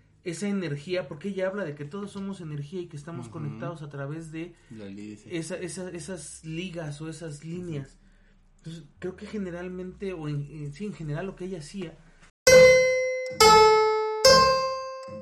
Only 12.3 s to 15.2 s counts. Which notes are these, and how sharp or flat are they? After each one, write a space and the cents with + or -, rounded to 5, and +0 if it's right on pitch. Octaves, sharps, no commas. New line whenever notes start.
C5 -35
A4 -25
C5 +10